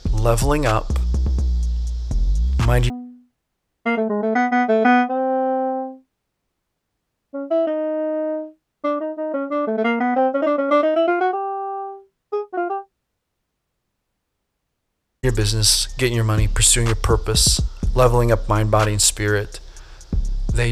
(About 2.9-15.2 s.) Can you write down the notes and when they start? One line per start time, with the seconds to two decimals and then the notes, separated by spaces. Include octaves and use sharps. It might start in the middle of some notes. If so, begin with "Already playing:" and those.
Already playing: B3
3.86 A#3
3.97 A3
4.09 G#3
4.22 A3
4.35 B3
4.52 B3
4.69 A3
4.84 B3
5.09 C4
7.34 C#4
7.51 E4
7.67 D#4
8.84 D4
9.00 D#4
9.17 D#4
9.34 C#4
9.51 D4
9.67 A3
9.77 A3
9.84 A#3
10.00 B3
10.16 C4
10.34 C#4
10.42 D#4
10.46 D4
10.58 C#4
10.71 D4
10.83 D#4
10.96 E4
11.08 F4
11.21 F#4
11.33 G4
12.32 G#4
12.53 F#4
12.57 F4
12.70 G4